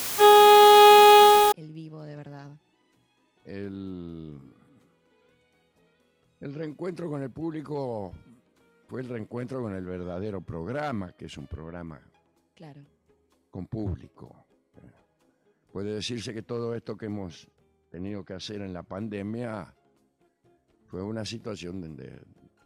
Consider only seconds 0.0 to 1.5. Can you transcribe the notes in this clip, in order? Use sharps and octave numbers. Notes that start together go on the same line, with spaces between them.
G#4